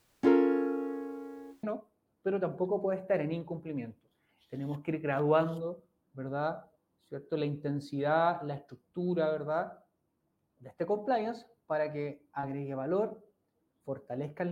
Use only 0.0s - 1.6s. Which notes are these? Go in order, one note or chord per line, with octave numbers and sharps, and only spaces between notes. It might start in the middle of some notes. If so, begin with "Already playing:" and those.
C#4 F4 A4 A#4